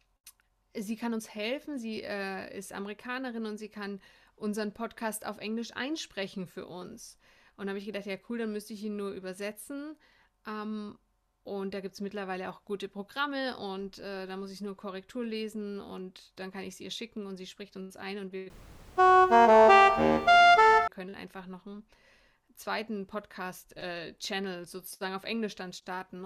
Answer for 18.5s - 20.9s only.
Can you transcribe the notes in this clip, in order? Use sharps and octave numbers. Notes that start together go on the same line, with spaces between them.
F#4
A#3
A3
G4
D#2
F5
A4